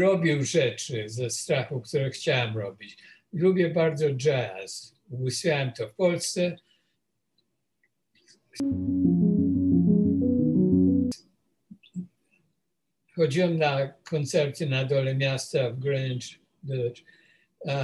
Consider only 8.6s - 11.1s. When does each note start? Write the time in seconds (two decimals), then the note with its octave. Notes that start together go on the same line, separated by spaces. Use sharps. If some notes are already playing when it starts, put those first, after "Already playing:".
Already playing: C#4
8.71 F#2
8.87 F#2
9.04 F3
9.21 G#3
9.37 F#2
9.55 F#2
9.71 F3
9.87 G#3
10.04 F#2
10.21 B3
10.38 D#3
10.55 F#3
10.71 F#2
10.87 B3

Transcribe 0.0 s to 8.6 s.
robił rzeczy ze strachu, które chciałem robić. Lubię bardzo jazz. Usłyszałem to w Polsce.